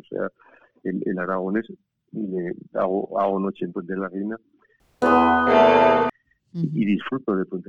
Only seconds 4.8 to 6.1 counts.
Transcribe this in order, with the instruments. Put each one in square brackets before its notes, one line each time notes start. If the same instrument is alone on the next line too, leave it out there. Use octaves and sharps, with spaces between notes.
[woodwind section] E2 [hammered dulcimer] B3 C6
[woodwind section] E2 C3 [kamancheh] A3 A#3